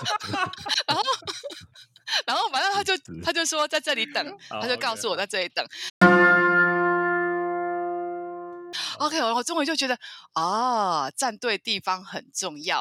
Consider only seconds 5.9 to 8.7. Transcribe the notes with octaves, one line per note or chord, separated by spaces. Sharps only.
F3 F4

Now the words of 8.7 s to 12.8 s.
OK，我我终于就觉得 啊，站对地方很重要。